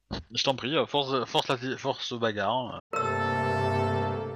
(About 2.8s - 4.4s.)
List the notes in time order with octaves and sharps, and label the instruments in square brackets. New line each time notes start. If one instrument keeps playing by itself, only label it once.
[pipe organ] G2 A3 A#3 [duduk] C3 [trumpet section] A4 [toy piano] A#4 E6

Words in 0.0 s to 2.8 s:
Je t'en prie, euh, force, force, la, force bagarre.